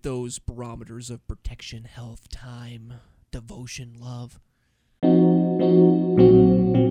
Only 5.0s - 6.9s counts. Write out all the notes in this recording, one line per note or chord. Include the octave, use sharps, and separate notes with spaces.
F3 C4 D#4 F#4
F3 C4 D#4 F#4
A#1 A#2 F#3 C4 F#4
A#2 F#3 C4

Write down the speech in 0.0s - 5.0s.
those barometers of protection, health, time, devotion, love,